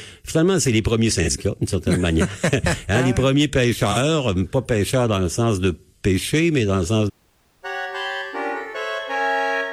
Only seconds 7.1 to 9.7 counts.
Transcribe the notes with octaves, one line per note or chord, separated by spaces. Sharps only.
G4 C#5 F#5 A#5 F#6
G4 C#5 A5 B5 C6 G6
C#4 D4 F4 G4 A#4
A4
A4 C5 C#5 E5 C#6 F#6
C#4 A#4 C#5 E5 G#5 A#5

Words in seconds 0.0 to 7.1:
finalement, c'est les premiers syndicats, d'une certaine manière. Hein, les premiers pêcheurs, pas pêcheurs dans le sens de péché, mais dans le sens